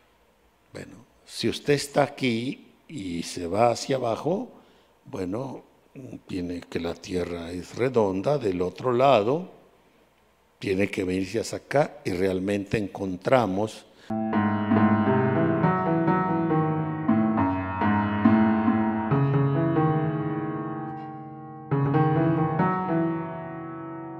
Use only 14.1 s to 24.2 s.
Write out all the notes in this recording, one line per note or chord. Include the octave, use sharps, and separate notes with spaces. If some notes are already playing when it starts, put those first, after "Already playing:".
Already playing: A2
G#2
A2
G#2
C3
E3
F#3
E3
F#3
E3
D#3
A2
F#2
G#2
A2
A2
C#3
C#3
E3
D#3
C#3
C#3
D#3
E3
D#3
F#3
E3